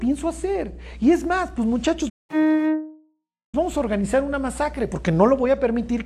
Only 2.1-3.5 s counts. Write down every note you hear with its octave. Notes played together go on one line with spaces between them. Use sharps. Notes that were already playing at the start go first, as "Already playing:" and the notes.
D#4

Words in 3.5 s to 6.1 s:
vamos a organizar una masacre porque no lo voy a permitir